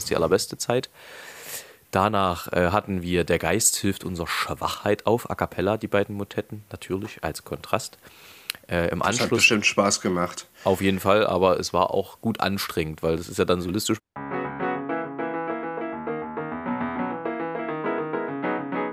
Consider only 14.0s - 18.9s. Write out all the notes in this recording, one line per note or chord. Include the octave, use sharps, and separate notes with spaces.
C#2
C#3 F#3 B3 F#4
C#2
C#3 F#3 B3 F#4
C#3
E3 A#3 E4
C#3
E3 A#3 E4
E3
A#3 E4
E3
A#3 E4
D#2
D#3 A#3
D#2
D#3 A#3
E2
B2 F#3
E2
B2 F#3
E3
A#3 E4
E3
A#3 E4
D#3
G#3 B3 E4 A#4
D#3
G#3 B3 E4 A#4
C#3
F#3 B3 D#4 G#4
C#3
F#3 B3 D#4 G#4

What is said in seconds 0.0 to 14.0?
ist die allerbeste Zeit. Danach äh, hatten wir Der Geist hilft unserer Schwachheit auf, A Cappella, die beiden Motetten, natürlich als Kontrast. Äh, Im das Anschluss, hat bestimmt Spaß gemacht. Auf jeden Fall, aber es war auch gut anstrengend, weil das ist ja dann solistisch